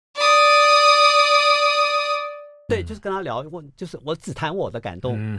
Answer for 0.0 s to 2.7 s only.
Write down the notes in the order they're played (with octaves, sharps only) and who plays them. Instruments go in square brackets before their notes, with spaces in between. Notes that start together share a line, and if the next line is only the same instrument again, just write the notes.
[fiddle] D5 D#6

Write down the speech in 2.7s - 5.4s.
对，就是跟他聊，我就是我只谈我的感动，